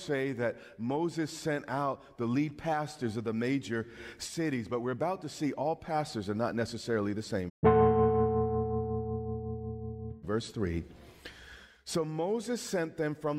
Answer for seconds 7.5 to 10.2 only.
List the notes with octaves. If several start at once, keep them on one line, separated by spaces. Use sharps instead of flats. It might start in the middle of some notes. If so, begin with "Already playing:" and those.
E2 A#2 A3 A4 F#5 C6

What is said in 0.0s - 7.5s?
say that Moses sent out the lead pastors of the major cities. But we're about to see all pastors are not necessarily the same.